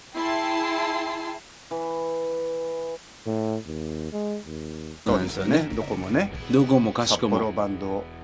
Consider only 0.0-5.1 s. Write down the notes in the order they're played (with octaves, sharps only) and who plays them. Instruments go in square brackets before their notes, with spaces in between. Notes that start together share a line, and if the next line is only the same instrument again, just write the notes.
[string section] E4 G#4 G5 A5 C6
[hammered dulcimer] E3
[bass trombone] A2
D#2
G#3
D#2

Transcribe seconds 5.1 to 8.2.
道そなですよね。うんですよね。どこもね。どこもかし札こも。幌バンド、